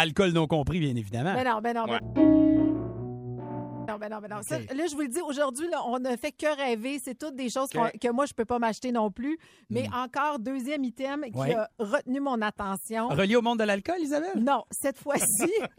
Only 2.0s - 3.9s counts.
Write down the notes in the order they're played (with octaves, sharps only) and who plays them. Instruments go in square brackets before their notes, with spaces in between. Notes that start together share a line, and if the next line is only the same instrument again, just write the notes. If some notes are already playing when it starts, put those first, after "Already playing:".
Already playing: [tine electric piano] B1 A#2 F#3 A3
[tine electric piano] B1 [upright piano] C#4 D#4
[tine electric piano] A#2 F#3 A3
B2
F#3 A#3 D4